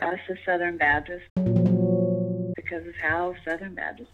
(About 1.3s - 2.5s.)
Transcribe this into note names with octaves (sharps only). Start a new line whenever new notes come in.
F#3
A#2
F3
F#3